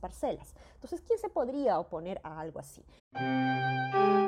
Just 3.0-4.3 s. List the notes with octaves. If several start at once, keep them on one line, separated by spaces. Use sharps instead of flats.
C3 G5
G#3 G4 G#5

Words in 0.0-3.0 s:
parcelas. Entonces, ¿quién se podría oponer a algo así?